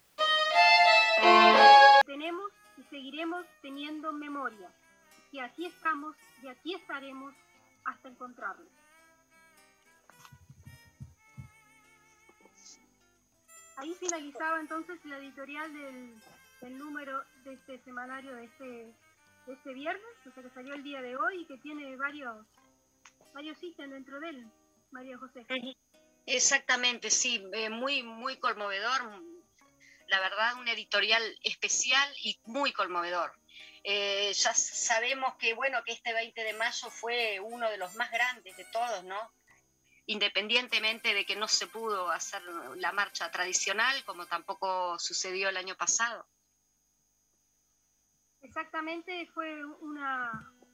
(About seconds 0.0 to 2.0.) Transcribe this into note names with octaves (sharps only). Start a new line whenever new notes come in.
D#5
F5 A5
E5
A3 F4
C#5 G#5